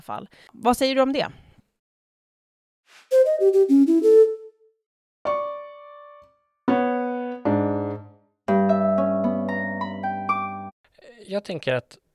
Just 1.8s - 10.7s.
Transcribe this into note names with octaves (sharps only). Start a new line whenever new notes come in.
C5
D#5
G4
G4
C#4
E4
A4
D5 C#6
B3 C#5
G#2 D4
G2
E5
C#4
B3
A#5
B5
G5
D6